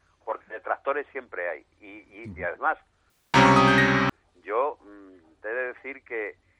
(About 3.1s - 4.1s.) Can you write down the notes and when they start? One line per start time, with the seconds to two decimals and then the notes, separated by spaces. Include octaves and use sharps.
3.34 C#2 C3 G3 C#4 A#5
3.45 C#6
3.56 D#6
3.68 G6
3.78 A#6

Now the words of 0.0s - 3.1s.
Porque detractores siempre hay. Y, y- y además,